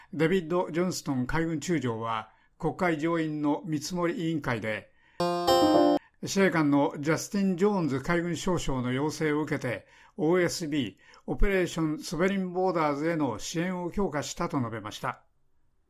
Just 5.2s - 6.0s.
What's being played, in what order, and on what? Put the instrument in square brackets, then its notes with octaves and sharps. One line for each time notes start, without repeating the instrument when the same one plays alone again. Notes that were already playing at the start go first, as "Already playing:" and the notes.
Already playing: [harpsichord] F3
[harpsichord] C4 [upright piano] F4
[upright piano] D#4
D4 F4